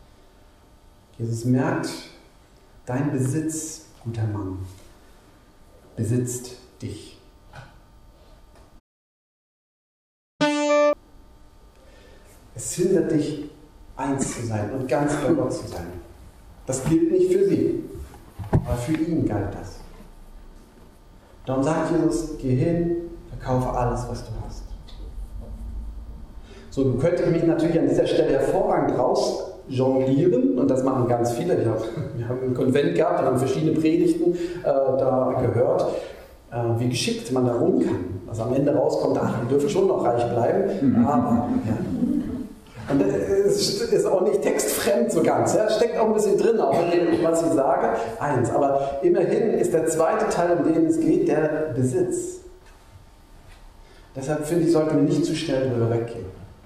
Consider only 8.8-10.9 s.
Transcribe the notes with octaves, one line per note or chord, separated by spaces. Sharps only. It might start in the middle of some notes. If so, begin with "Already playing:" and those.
D4
D5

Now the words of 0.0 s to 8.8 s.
Jesus merkt, dein Besitz, guter Mann, besitzt dich.